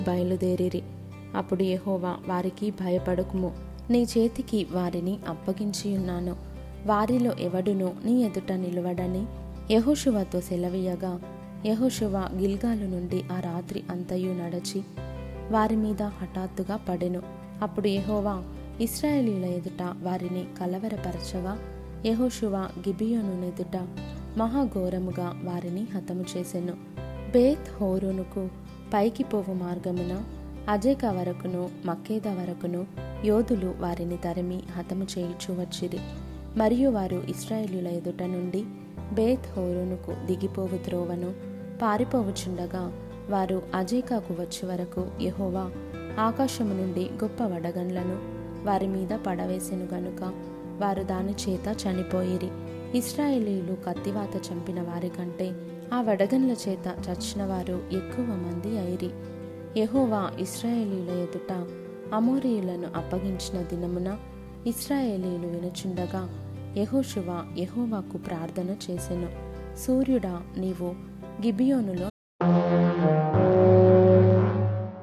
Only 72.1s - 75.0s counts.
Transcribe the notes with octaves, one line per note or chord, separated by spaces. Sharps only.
F2 F3
D#3
G#2 F#3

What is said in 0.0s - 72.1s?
బయలుదేరిరి. అప్పుడు యహోవా వారికి భయపడకుము. నీ చేతికి వారిని అప్పగించి ఉన్నాను వారిలో ఎవడునూ నీ ఎదుట నిలవడని యహోశువతో సెలవీయగా. యహోశువ గిల్గాలు నుండి ఆ రాత్రి అంతయు నడచి వారి మీద హఠాత్తుగా పడెను. అప్పుడు యహోవా ఇస్రాయేలీల ఎదుట వారిని కలవరపరచగా యహోశువ గిబియోను ఎదుట మహాఘోరముగా వారిని హతము చేసెను. బేత్ హోరునుకు పైకి పోవు మార్గమున అజేక వరకును మక్కేద వరకును యోధులు వారిని తరిమి హతము చేయుచు వచ్చిరి. మరియు వారు ఇస్రాయేలుల ఎదుట నుండి బేత్ హోరునుకు దిగిపోవు త్రోవను పారిపోవుచుండగా వారు అజేకాకు వచ్చే వరకు యహోవా ఆకాశము నుండి గొప్ప వడగండ్లను వారి మీద పడవేసెను గనుక వారు దాని చేత చనిపోయిరి. ఇస్రాయేలీలు కత్తివాత చంపిన వారి కంటే ఆ వడగండ్ల చేత చచ్చిన వారు ఎక్కువ మంది అయిరి. యహోవా ఇస్రాయేలీల ఎదుట అమోరీయులను అప్పగించిన దినమున ఇస్రాయేలీలు వినుచుండగా యహోశివ యహోవాకు ప్రార్థన చేసెను. సూర్యుడా నీవు గిబియోనులో